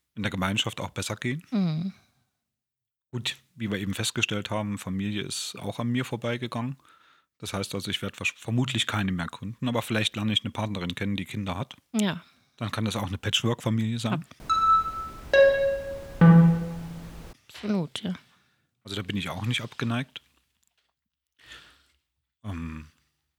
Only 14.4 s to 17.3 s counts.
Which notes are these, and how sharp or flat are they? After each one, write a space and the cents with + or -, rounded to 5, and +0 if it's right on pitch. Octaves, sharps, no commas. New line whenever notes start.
E6 -5
C#5 -10
E3 +30